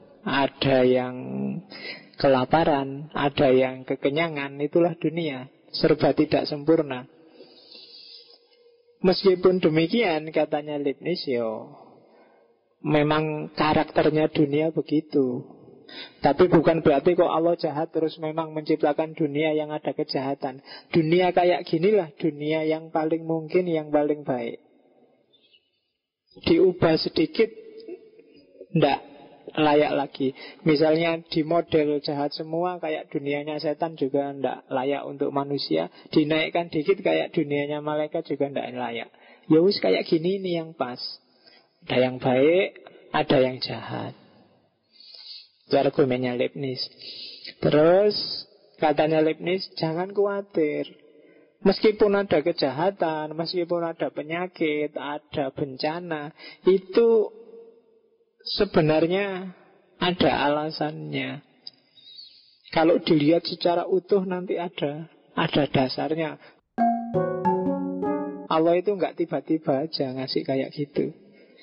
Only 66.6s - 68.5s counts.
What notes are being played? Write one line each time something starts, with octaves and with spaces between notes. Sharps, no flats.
A#3 F5
E3 F#4 C5 C#5
F#3 G5 A5
C#4
D4 G#4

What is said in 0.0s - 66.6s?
ada yang kelaparan, ada yang kekenyangan, itulah dunia. Serba tidak sempurna. Meskipun demikian, katanya Leibniz, yo, memang karakternya dunia begitu. Tapi bukan berarti kok Allah jahat terus memang menciptakan dunia yang ada kejahatan. Dunia kayak ginilah dunia yang paling mungkin, yang paling baik. Diubah sedikit, ndak layak lagi. Misalnya di model jahat semua kayak dunianya setan juga ndak layak untuk manusia. Dinaikkan dikit kayak dunianya malaikat juga ndak layak. Ya wis kayak gini ini yang pas. Ada yang baik, ada yang jahat. Itu argumennya Leibniz. Terus katanya Leibniz, jangan khawatir. Meskipun ada kejahatan, meskipun ada penyakit, ada bencana, itu sebenarnya ada alasannya. Kalau dilihat secara utuh nanti ada, ada dasarnya.